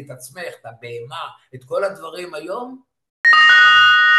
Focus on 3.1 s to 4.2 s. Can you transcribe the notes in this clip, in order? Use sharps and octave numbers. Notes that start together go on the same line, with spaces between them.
A#6
D#6
A#6
F#6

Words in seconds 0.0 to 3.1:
את עצמך, את הבהמה, את כל הדברים היום?